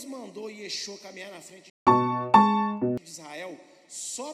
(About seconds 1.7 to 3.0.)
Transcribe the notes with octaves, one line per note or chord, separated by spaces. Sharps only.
B2 A5 C#6
G#3 A5 C#6
B2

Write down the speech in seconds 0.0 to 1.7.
mandou Yeshua caminhar na frente